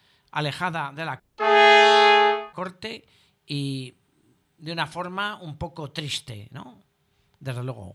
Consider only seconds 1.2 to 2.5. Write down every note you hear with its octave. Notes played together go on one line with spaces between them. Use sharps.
A3 G#4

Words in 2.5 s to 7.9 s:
corte y de una forma un poco triste, ¿no? Desde luego,